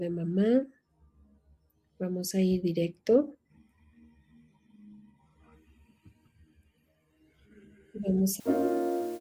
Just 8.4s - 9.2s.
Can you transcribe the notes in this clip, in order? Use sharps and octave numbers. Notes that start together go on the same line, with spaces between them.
A#3 C#4 D#4 F4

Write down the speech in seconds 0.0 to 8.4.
de mamá. Vamos a ir directo. Vamos